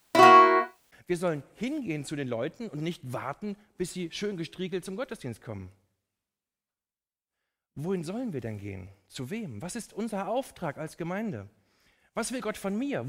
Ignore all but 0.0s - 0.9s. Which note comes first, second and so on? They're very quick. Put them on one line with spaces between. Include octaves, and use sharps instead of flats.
E4 F#4 A#3